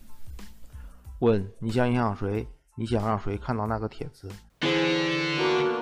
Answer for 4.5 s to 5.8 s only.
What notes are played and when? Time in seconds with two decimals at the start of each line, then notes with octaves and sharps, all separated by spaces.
4.63 D3 E3 G#4 C5
5.38 A#3 B3 D4 F#4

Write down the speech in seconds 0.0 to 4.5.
问：你想影响谁？你想让谁看到那个帖子？